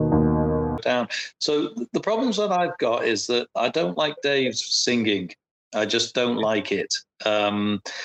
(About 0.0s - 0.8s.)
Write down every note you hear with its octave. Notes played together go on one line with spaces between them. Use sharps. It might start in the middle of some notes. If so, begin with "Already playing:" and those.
Already playing: D#2 B2 D#3 A#3
D#2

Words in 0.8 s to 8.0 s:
down. So the problems that I've got is that I don't like Dave's singing. I just don't like it. Um,